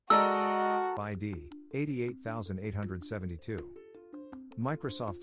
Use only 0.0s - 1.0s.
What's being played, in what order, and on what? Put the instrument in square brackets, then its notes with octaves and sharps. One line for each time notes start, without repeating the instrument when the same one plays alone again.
[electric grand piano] G#3 D5 D#5 [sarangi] F#4 [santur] A4 A#4 [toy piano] E6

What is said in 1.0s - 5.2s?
ID 88872. Microsoft